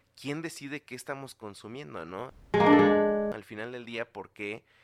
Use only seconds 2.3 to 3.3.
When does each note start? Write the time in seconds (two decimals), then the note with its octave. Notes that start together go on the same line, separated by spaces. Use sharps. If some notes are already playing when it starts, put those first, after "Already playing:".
2.54 G#3
2.60 A#3
2.66 D4
2.73 A4
2.79 G#3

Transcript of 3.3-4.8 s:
Al final del día, ¿por qué